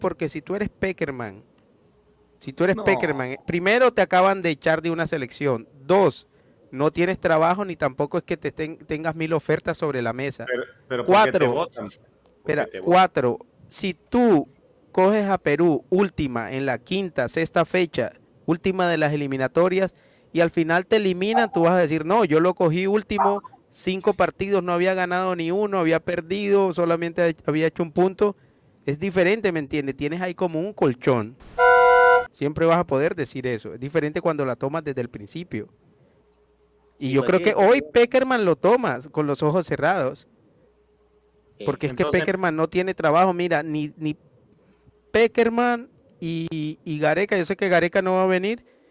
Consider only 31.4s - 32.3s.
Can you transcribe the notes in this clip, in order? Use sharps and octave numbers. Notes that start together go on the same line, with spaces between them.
B4 F5 F#5